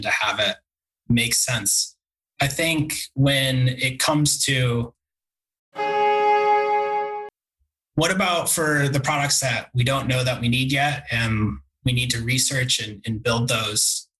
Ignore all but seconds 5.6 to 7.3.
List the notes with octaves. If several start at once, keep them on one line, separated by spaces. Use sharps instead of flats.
G#4 C#5